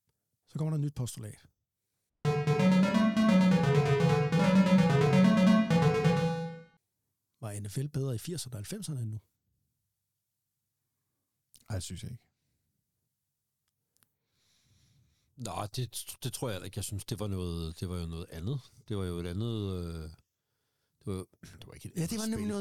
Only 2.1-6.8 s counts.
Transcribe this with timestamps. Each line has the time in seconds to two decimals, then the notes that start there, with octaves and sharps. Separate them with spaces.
2.25 D3
2.48 D3
2.59 F#3
2.71 F#3
2.83 G3
2.94 A3
3.17 A3
3.29 F#3
3.40 F#3
3.51 E3
3.63 C#3
3.75 D3
3.86 C#3
4.00 E3
4.09 D3
4.32 E3
4.39 G3
4.44 F#3
4.55 G3
4.67 F#3
4.78 E3
4.90 C#3
5.01 D3
5.13 F#3
5.24 A3
5.36 F#3
5.47 A3
5.70 E3
5.82 D3
5.94 D3
6.04 E3
6.16 E3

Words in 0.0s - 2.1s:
så kommer der et nyt postulat.